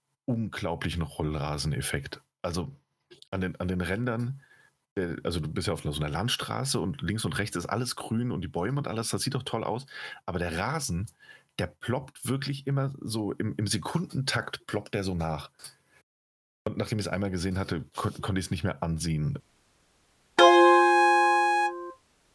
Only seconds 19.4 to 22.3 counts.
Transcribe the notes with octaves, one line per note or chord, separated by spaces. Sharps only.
F4 C5 G#5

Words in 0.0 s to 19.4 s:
unglaublichen Rollraseneffekt. Also an den, an den Rändern, der, also du bist ja auf so einer Landstraße und links und rechts ist alles grün und die Bäume und alles, das sieht doch toll aus. Aber der Rasen, der ploppt wirklich immer so im, im Sekundentakt ploppt der so nach. Und nachdem ich es einmal gesehen hatte, kon konnte ich es nicht mehr ansehen.